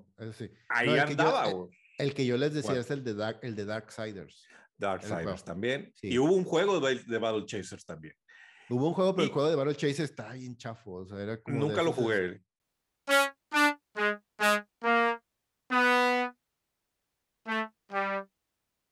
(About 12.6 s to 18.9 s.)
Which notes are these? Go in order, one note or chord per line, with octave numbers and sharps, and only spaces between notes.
C#4
D4
G#3
G#3
A#3
B3
A3
G3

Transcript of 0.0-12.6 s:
eso sí. Ahí No, el andaba, eh, güey. El que yo les decía ¿Cuál? es el de Dark, el de Darksiders. Darksiders también. Sí. Y hubo un juego de, de Battle Chasers también. Hubo un juego, pero Y- el juego de Battle Chase está bien chafo. O sea, era como Nunca lo jugué.